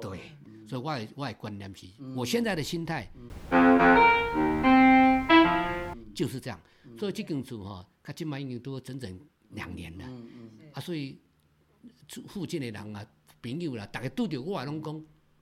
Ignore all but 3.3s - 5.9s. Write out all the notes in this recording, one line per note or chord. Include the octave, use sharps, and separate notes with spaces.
F2
F2
A#4
D#2
C4
E4
F3